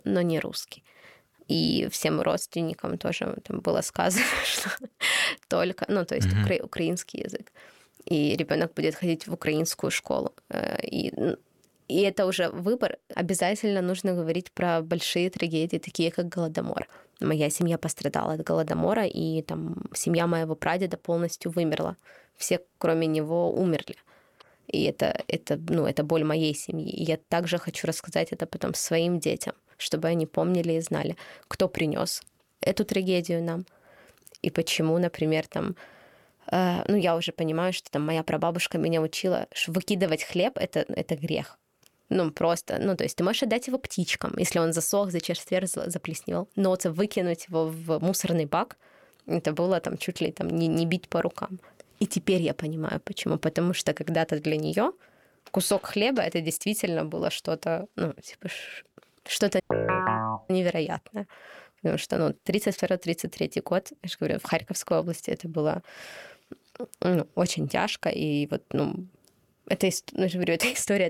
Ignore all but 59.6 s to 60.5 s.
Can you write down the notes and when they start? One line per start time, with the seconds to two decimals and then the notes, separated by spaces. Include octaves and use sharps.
59.70 A1
59.89 F#3
60.07 A2